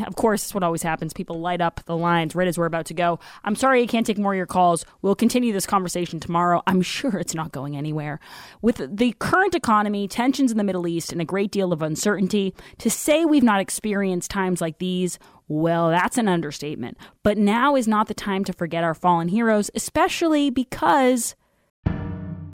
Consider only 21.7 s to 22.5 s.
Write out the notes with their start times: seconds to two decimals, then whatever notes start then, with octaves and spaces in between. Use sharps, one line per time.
21.86 F#2 D#3 E3 D4